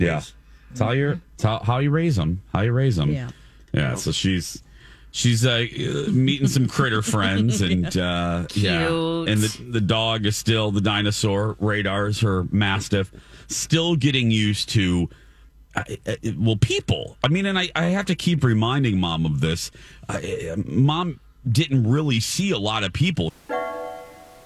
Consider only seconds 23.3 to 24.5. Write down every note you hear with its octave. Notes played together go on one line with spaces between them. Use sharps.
D#4 B4 D5 E5 F#5 C#6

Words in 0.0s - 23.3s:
Yeah, it's how you it's how, how you raise them. How you raise them. Yeah. yeah. So she's she's uh, uh, meeting some critter friends, and uh, yeah, and the the dog is still the dinosaur. Radar is her mastiff, still getting used to. Uh, uh, well, people. I mean, and I, I have to keep reminding mom of this. Uh, mom didn't really see a lot of people.